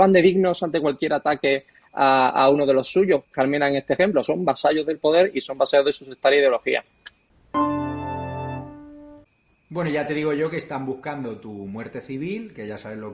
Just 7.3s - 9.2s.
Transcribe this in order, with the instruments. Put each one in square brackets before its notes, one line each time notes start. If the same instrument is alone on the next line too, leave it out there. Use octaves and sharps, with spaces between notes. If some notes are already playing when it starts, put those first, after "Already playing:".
[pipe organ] F2 C3 A5 [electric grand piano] D4 [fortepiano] C6